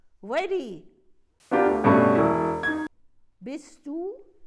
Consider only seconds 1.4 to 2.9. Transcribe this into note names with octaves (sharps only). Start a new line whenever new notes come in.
B3 D4 F4 G4 A#4
D2
G2 B2 G3 A3 C#4
E1 E4
D#4 G#6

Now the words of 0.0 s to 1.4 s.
ready.